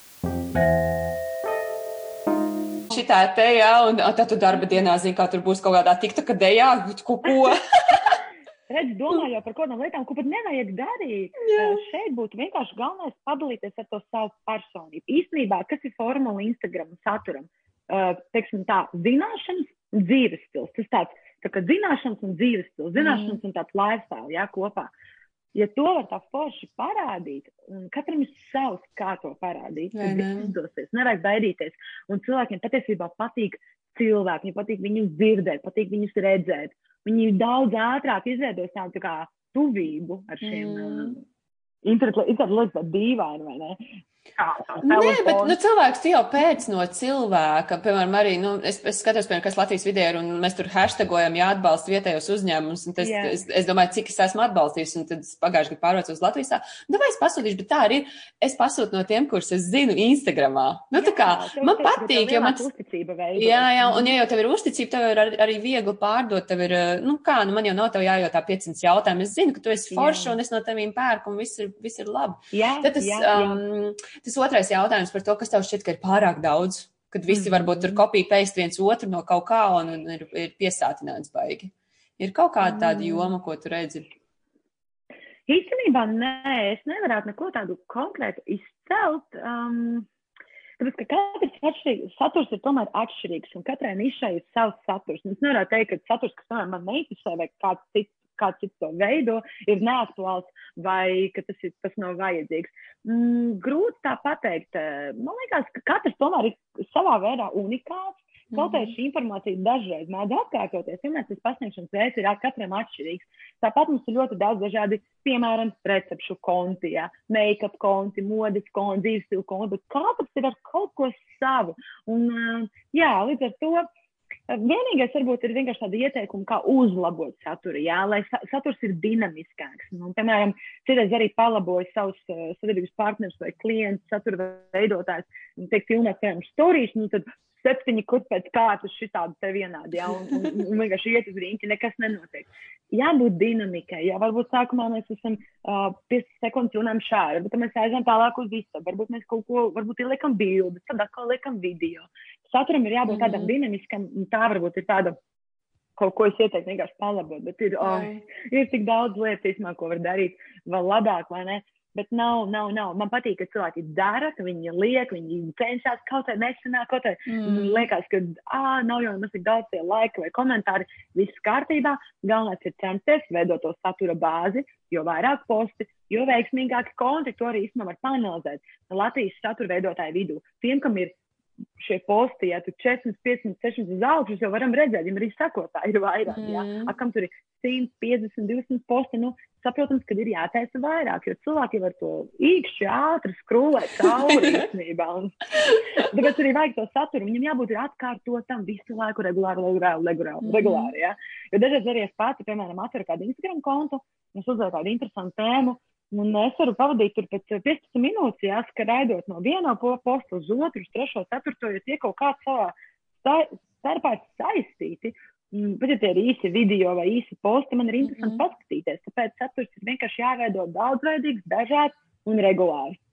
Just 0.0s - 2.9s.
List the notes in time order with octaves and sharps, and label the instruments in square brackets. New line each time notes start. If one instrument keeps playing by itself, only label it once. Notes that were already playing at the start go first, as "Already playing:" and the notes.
[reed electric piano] F2 G4
[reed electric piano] E2 F#5 G#5 [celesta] C5 E5 A#6
[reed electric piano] G4 A4 D#5
G#3 D#4 F4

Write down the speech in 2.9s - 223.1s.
šitā te, jā, un tad tu darba dienā zini, kā tur būs kaut kādā tikta, ka dejā, ko. redz, domājot par kaut kādām lietām, ko pat nevajag darīt. Jā. Šeit būtu vienkārši galvenais padalīties ar to savu personību. Īstenībā, kas ir formula Instagram saturam? Uh, teiksim tā, zināšanas, dzīves stils. Tas tāds, tā kā zināšanas un dzīves stils, zināšanas mm. un tāds lifestyle, jā, kopā. Ja to var tā forši parādīt, un katram ir savs, kā to parādīt, tad izdosies, nevajag baidīties. Un cilvēkiem patiesībā patīk cilvēki, viņiem patīk viņus dzirdēt, patīk viņus redzēt. Viņi daudz ātrāk izveidos tādu tā kā tuvību ar šiem mm. lieta dīvaina, vai ne? Nē, bet nu, cilvēks jau pēc no cilvēka, piemēram, arī, nu, es, es skatos, piemēram, kas Latvijas vidē ir, un mēs tur hashtagojam, jāatbalsta vietējos uzņēmumus, un tas, yeah. es, es domāju, cik es esmu atbalstījis, un tad pagājuši gadu pārvācos Latvijas, nu, vai es pasūtīšu, bet tā arī ir, es pasūtu no tiem, kurus es zinu Instagramā. Nu, tā kā, jā, man patīk, jo man. Jā, jā, un ja jau tev ir uzticība, tev ir arī, arī viegli pārdot, tev ir, nu, kā, nu, man jau nav tev jājautā 500 jautājumu, es zinu, ka tu esi forši, un es no tevīm pērku, un viss ir, viss ir labi. Jā, tad tas, jā, jā. Um, Tas otrais jautājums par to, kas tev šķiet, ka ir pārāk daudz, kad visi mm. varbūt tur kopija peist viens otru no kaut kā un, un ir, ir piesātināts baigi. Ir kaut kāda tāda mm. joma, ko tu redzi? Īstenībā nē, es nevarētu neko tādu konkrētu izcelt. Um, Tāpēc, ka katrs atšķirīgs, saturs ir tomēr atšķirīgs, un katrai nišai ir savs saturs. Es nevaru teikt, ka saturs, kas tomēr man neinteresē, vai kāds cits kāds cits to veido, ir neaktuāls vai ka tas, ir, tas nav vajadzīgs. Mm, grūti tā pateikt. Man liekas, ka katrs tomēr ir savā veidā unikāls. Kaut arī mhm. šī informācija dažreiz mēdz atkārtoties, vienmēr tas pasniegšanas veids ir katram atšķirīgs. Tāpat mums ir ļoti daudz dažādi, piemēram, recepšu konti, ja, make-up konti, modes konti, dzīves stilu konti, bet katrs ir ar kaut ko savu. Un, jā, līdz ar to Vienīgais varbūt ir vienkārši tāda ieteikuma, kā uzlabot saturu, jā, lai sa saturs ir dinamiskāks. Nu, piemēram, citreiz arī palaboju savus uh, sadarbības partnerus vai klientus, satura veidotājs, teikt, filmēt, piemēram, storijas, nu tad septiņi kur pēc kārtas šitādi te vienādi, jā, un, un, un vienkārši iet uz rīņķi, nekas nenotiek. Jābūt dinamikai, jā, varbūt sākumā mēs esam uh, 5 sekundes runājam šādi, bet mēs aizējām tālāk uz visu, varbūt mēs kaut ko, varbūt ieliekam bildi, tad atkal liekam video saturam ir jābūt tādam mm -hmm. dinamiskam, un tā varbūt ir tāda kaut ko es ieteiktu vienkārši palabot, bet ir, oh, ir tik daudz lietas, īstenībā, ko var darīt vēl labāk, vai ne? Bet nav, nav, nav. Man patīk, ka cilvēki dara, ka viņi liek, viņi cenšas kaut kā nesenāk, kaut kā mm. liekas, ka, ah, nav jau mums tik daudz tie laika vai komentāri. Viss kārtībā. Galvenais ir censties veidot to satura bāzi, jo vairāk posti, jo veiksmīgāki konti to arī īstenībā var panelizēt. Latvijas satura veidotāju vidū. Tiem, kam ir šie posti, ja tur 400, 500, 600 uz augšu, jau varam redzēt, ja arī sakotāji ir vairāk. Mm. Ja? A, kam tur ir 150, 200 posti, nu, saprotams, ka ir jātaisa vairāk, jo cilvēki var to īkšķi ātri skrūlēt cauri īstenībā. Tāpēc arī vajag to saturu. Viņam jābūt atkārtotam visu laiku regulāri, regulāri, regulāri. Mm. regulāri ja? Jo dažreiz arī es pati, piemēram, atveru kādu Instagram kontu, es uzdevu kādu interesantu tēmu, Un es varu pavadīt tur pēc 15 minūtes, jā, raidot no viena posta uz otru, uz trešo, ceturto, jo tie kaut kā savā starpā saistīti. Bet, ja tie ir īsi video vai īsi posti, man ir interesanti mm -hmm. paskatīties. Tāpēc saturs ir vienkārši jāveido daudzveidīgs, dažāds un regulārs.